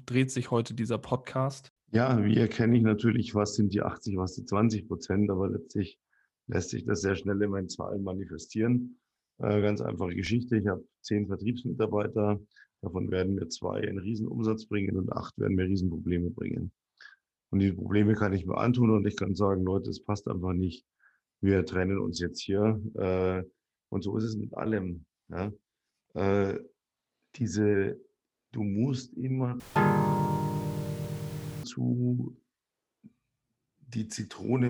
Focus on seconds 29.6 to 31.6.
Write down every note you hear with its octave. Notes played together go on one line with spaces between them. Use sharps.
G2 A#2 D3 D#3 G#4 A5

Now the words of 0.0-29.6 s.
dreht sich heute dieser Podcast. Ja, wie erkenne ich natürlich, was sind die 80, was die 20 Prozent, aber letztlich lässt sich das sehr schnell in meinen Zahlen manifestieren. Äh, ganz einfache Geschichte. Ich habe zehn Vertriebsmitarbeiter. Davon werden mir zwei einen Riesenumsatz bringen und acht werden mir Riesenprobleme bringen. Und die Probleme kann ich mir antun und ich kann sagen, Leute, es passt einfach nicht. Wir trennen uns jetzt hier. Äh, und so ist es mit allem. Ja? Äh, diese, du musst immer